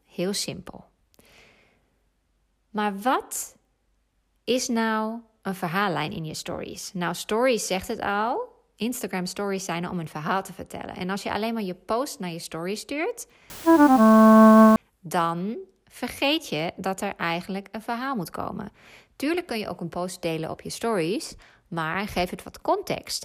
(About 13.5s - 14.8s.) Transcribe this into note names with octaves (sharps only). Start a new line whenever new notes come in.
E4
D4
C4
A3